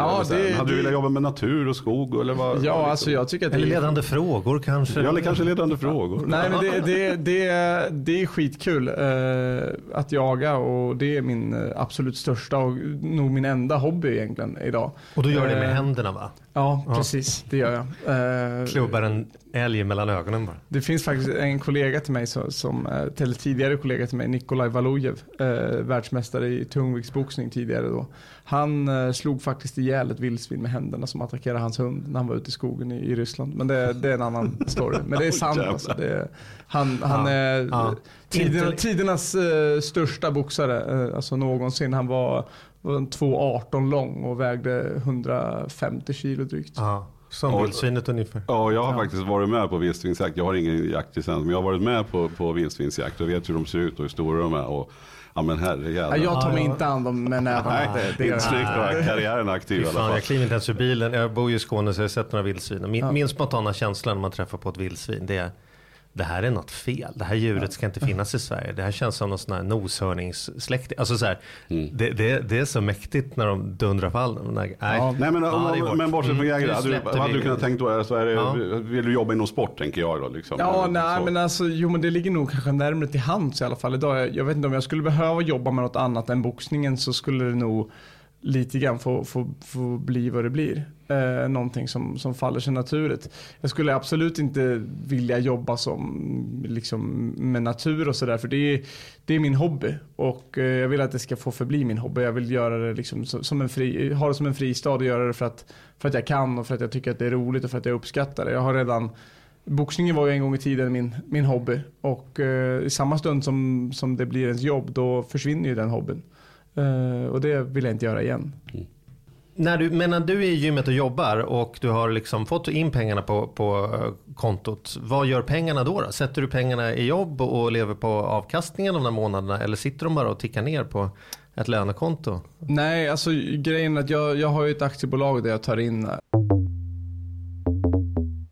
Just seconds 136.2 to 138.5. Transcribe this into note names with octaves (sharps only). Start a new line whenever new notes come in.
A2
G#2
G2
F#2
F2
F2
F#2
F2
F#2
F2
E2